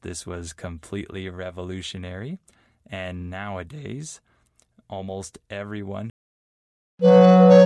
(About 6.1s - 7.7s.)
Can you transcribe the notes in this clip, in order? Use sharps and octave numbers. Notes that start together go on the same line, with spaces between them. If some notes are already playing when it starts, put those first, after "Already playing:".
F#3 B4
C#5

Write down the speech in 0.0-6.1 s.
this was completely revolutionary, and nowadays, almost everyone